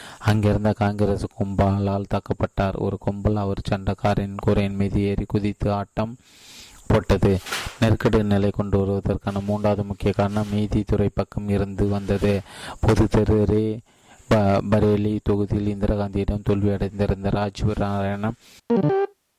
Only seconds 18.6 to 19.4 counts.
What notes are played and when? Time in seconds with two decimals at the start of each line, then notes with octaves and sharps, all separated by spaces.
18.70 A#3
18.76 G3
18.83 D3
18.89 G4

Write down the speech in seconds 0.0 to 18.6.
அங்கிருந்த காங்கிரஸ் கும்பலால் தாக்கப்பட்டார். ஒரு கும்பல் அவர் சென்ற காரின் கூரையின் மீது ஏறி குதித்து ஆட்டம் போட்டது. நெருக்கடி நிலை கொண்டு வருவதற்கான மூன்றாவது முக்கிய காரணம் நீதித்துறை பக்கம் இருந்து வந்தது. பொது தெரு பரேலி தொகுதியில் இந்திரா காந்தியிடம் தோல்வியடைந்திருந்த ராஜீவ் நாராயணன்